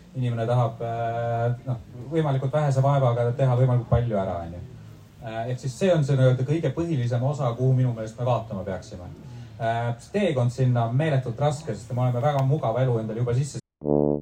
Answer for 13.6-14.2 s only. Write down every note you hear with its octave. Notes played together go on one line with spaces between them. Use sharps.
D2